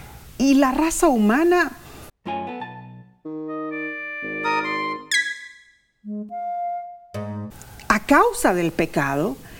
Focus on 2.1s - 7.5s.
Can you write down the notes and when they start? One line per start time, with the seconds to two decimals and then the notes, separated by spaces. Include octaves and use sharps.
2.26 F#2 A3 F4 C#5 G#5
2.47 B3 A4
2.60 B1 A5
3.25 D#3
3.49 D#5
3.72 D5
4.23 G#1
4.44 A#4 D#6
4.64 C6
5.11 G#6 B6
6.05 G#3
6.30 F5
7.14 G#2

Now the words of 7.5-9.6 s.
a causa del pecado,